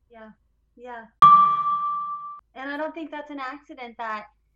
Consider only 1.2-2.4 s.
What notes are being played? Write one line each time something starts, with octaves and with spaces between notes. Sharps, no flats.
D6